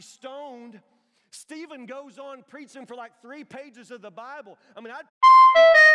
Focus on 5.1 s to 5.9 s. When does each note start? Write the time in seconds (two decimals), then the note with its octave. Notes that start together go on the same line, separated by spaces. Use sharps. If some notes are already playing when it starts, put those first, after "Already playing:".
5.23 C6
5.55 E5
5.74 D#5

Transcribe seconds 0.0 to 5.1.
stoned, Stephen goes on preaching for like three pages of the Bible. I mean, I'd